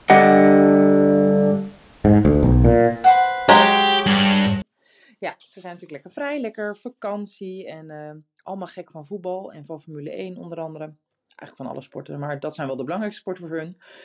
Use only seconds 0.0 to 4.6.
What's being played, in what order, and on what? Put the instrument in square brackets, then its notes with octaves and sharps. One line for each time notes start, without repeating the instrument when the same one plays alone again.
[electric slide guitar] G2 D3 G4 D#5 F#5
[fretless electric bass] G#2
D2
B1
A#2
[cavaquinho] B4 C5 F#5
[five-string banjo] F#3 G#3 [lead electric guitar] G4 G5
[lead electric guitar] G2 [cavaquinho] G#5 D6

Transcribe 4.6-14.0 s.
ja, ze zijn natuurlijk lekker vrij, lekker vakantie en allemaal gek van voetbal en van Formule 1 onder andere. Eigenlijk van alle sporten, maar dat zijn wel de belangrijkste sporten voor hun.